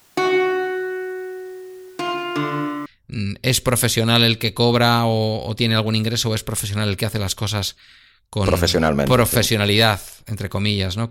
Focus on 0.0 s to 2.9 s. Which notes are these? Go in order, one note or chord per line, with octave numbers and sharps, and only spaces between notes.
F#4
F4
D3